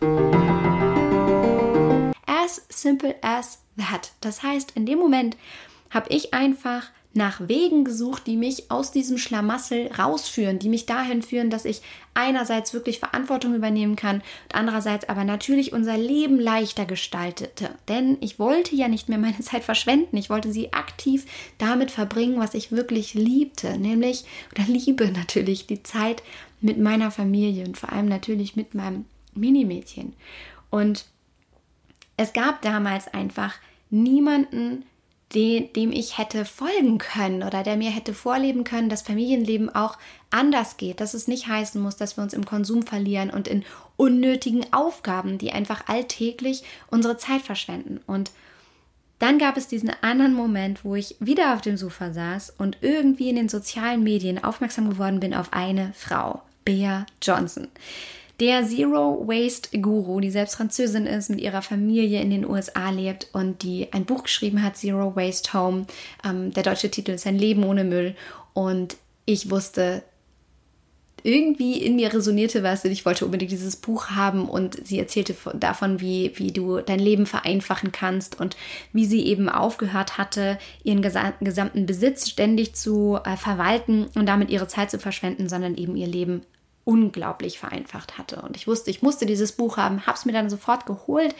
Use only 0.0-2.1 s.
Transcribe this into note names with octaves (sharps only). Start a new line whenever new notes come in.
D#3
C3
F2
F2
F2
C3
D4
G3
G3
A#3
A#3
D#3
C4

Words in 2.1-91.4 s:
As simple as that. Das heißt, in dem Moment habe ich einfach nach Wegen gesucht, die mich aus diesem Schlamassel rausführen, die mich dahin führen, dass ich einerseits wirklich Verantwortung übernehmen kann und andererseits aber natürlich unser Leben leichter gestaltete. Denn ich wollte ja nicht mehr meine Zeit verschwenden, ich wollte sie aktiv damit verbringen, was ich wirklich liebte, nämlich oder liebe natürlich die Zeit mit meiner Familie und vor allem natürlich mit meinem Minimädchen. Und es gab damals einfach niemanden, dem ich hätte folgen können oder der mir hätte vorleben können, dass Familienleben auch anders geht, dass es nicht heißen muss, dass wir uns im Konsum verlieren und in unnötigen Aufgaben, die einfach alltäglich unsere Zeit verschwenden. Und dann gab es diesen anderen Moment, wo ich wieder auf dem Sofa saß und irgendwie in den sozialen Medien aufmerksam geworden bin auf eine Frau, Bea Johnson der Zero Waste Guru, die selbst Französin ist, mit ihrer Familie in den USA lebt und die ein Buch geschrieben hat, Zero Waste Home. Ähm, der deutsche Titel ist Ein Leben ohne Müll. Und ich wusste, irgendwie in mir resonierte was und ich wollte unbedingt dieses Buch haben und sie erzählte davon, wie, wie du dein Leben vereinfachen kannst und wie sie eben aufgehört hatte, ihren gesamten Besitz ständig zu äh, verwalten und damit ihre Zeit zu verschwenden, sondern eben ihr Leben unglaublich vereinfacht hatte. Und ich wusste, ich musste dieses Buch haben, habe es mir dann sofort geholt,